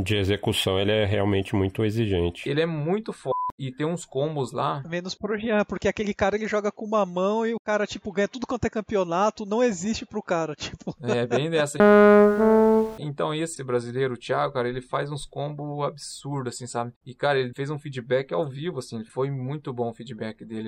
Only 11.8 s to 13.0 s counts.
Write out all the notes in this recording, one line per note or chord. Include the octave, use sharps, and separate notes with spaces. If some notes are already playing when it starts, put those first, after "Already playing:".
Already playing: G#3
A3